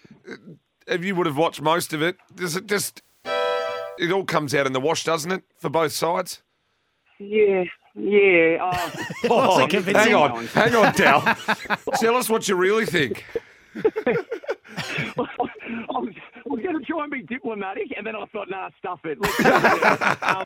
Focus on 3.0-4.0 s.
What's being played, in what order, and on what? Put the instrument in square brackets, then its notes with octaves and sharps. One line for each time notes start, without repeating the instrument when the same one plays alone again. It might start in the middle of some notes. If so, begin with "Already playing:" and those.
[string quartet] B4 D5 E5 G5 G#6